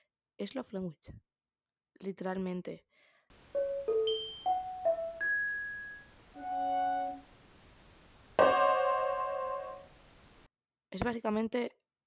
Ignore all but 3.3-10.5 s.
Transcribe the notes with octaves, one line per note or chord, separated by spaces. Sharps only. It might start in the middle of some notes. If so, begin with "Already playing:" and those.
C#5
A4
G7
F#5
E5
G#6
C#4 F#5
C5 C#5 D#5 F#5 D6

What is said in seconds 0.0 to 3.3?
es love language, literalmente.